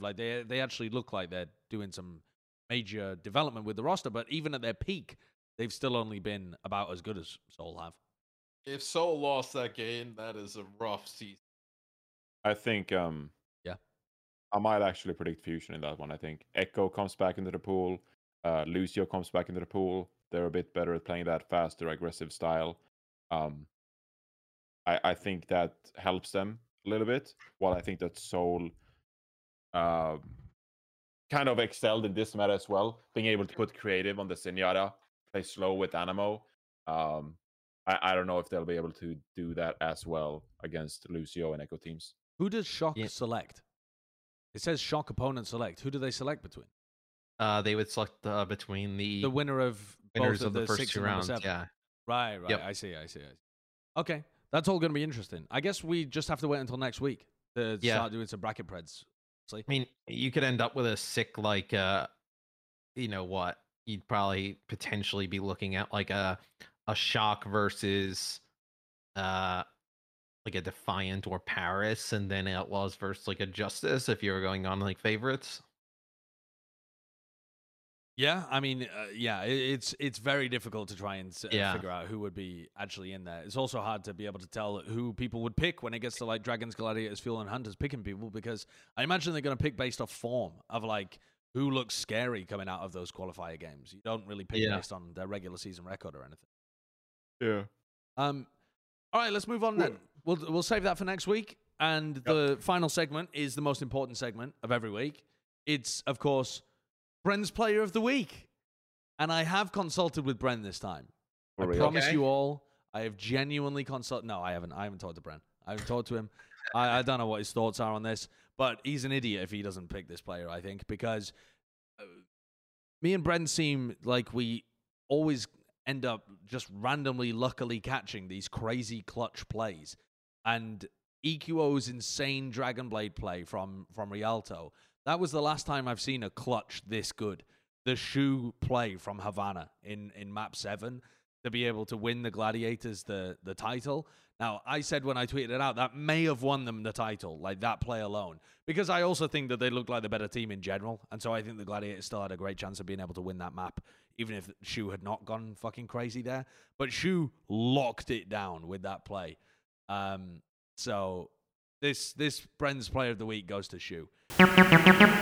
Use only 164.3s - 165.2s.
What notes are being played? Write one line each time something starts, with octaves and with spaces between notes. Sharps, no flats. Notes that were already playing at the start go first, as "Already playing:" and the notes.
F#3
F#3
E3
F#3
G#3